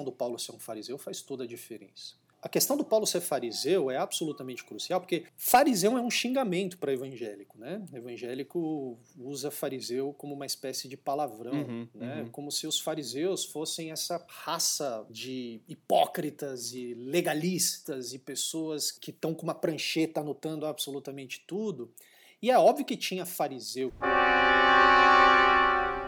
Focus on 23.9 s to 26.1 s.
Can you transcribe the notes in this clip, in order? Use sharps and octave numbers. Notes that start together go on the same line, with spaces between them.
C4 C#4 F#4 G4 D5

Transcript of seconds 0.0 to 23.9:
do Paulo ser um fariseu faz toda a diferença. A questão do Paulo ser fariseu é absolutamente crucial, porque fariseu é um xingamento para evangélico, né? Evangélico usa fariseu como uma espécie de palavrão, uhum, né? Uhum. Como se os fariseus fossem essa raça de hipócritas e legalistas e pessoas que estão com uma prancheta anotando absolutamente tudo. E é óbvio que tinha fariseu